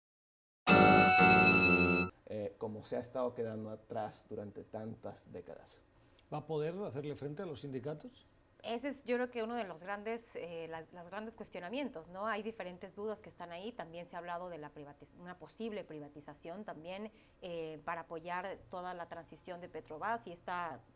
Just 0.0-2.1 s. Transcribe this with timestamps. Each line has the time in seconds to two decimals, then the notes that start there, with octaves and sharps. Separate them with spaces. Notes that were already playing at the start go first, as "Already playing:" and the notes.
0.68 G#1 F#2 G3 F#5 E6
1.19 A1 F#2
1.65 F2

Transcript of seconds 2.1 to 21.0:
eh, como se ha estado quedando atrás durante tantas décadas. ¿Va a poder hacerle frente a los sindicatos? Ese es yo creo que uno de los grandes, eh, grandes cuestionamientos, ¿no? Hay diferentes dudas que están ahí, también se ha hablado de la una posible privatización también eh, para apoyar toda la transición de Petrobras y esta